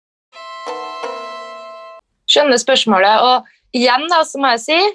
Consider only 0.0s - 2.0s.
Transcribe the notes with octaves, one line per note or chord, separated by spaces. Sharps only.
E5 C6
D#3 B3 A5
A#3 C4 B4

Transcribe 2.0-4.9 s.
Skjønner spørsmålet. og Igjen da, så må jeg si,